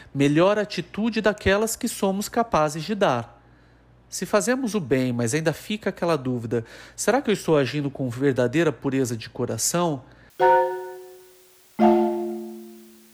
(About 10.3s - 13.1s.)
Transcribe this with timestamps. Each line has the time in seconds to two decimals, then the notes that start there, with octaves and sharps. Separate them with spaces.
10.40 F#4 C5 F#5 A#5 F#6 A6
11.79 A3 F4 D#5 F5 F#5 A5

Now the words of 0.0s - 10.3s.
melhor atitude daquelas que somos capazes de dar. Se fazemos o bem, mas ainda fica aquela dúvida: será que eu estou agindo com verdadeira pureza de coração?